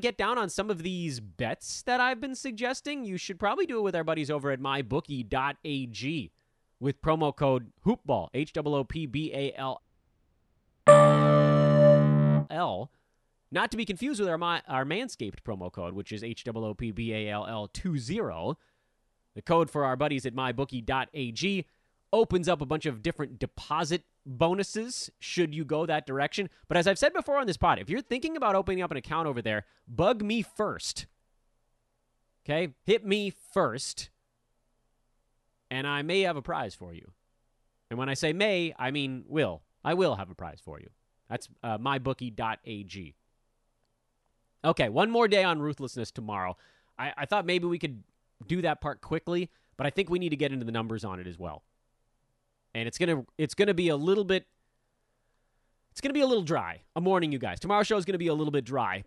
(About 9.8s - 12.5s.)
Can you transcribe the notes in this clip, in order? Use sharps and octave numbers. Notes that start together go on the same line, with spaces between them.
D2 D5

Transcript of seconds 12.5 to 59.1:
L. Not to be confused with our, our Manscaped promo code, which is HOOPBALL20. The code for our buddies at mybookie.ag opens up a bunch of different deposit bonuses should you go that direction. But as I've said before on this pod, if you're thinking about opening up an account over there, bug me first. Okay? Hit me first, and I may have a prize for you. And when I say may, I mean will. I will have a prize for you. That's uh, mybookie.ag. Okay, one more day on ruthlessness tomorrow. I, I thought maybe we could do that part quickly, but I think we need to get into the numbers on it as well. And it's gonna it's gonna be a little bit it's gonna be a little dry. I'm warning you guys. Tomorrow's show is gonna be a little bit dry,